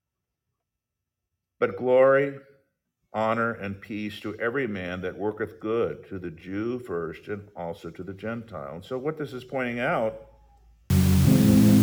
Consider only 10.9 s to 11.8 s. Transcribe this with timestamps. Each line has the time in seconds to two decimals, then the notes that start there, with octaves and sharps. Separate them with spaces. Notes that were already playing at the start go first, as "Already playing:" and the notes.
Already playing: F2 C#3 F#3
11.25 A2 E3 G#3 C4